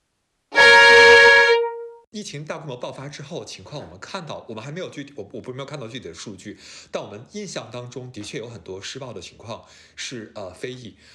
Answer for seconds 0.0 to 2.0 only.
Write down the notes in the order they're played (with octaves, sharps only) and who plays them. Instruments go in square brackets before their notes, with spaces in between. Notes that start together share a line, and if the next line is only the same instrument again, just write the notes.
[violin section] A#4 [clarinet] C#5